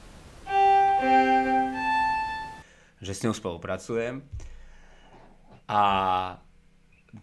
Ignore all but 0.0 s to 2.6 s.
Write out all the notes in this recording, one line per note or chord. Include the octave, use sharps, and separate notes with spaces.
G4
C4 G4
A5